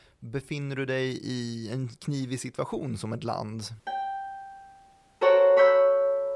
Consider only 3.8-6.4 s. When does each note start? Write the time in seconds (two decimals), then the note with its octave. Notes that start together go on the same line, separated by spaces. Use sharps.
3.87 G5
5.21 F#4 A4 A#4 C5 C#5 F#5
5.57 C#5 B5 E6 G6